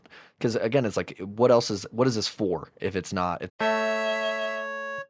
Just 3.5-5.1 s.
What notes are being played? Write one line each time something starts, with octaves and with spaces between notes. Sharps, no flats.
A3 C#5 E5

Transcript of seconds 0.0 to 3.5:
because again, it's like, what else is, what is this for if it's not, if